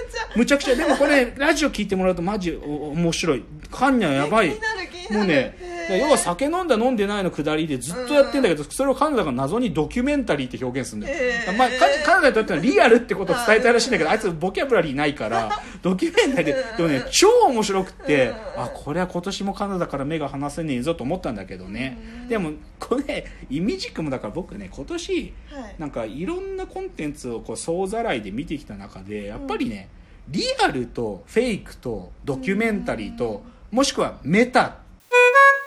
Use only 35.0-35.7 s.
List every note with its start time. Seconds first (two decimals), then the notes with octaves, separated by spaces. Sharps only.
35.13 B4
35.34 C#5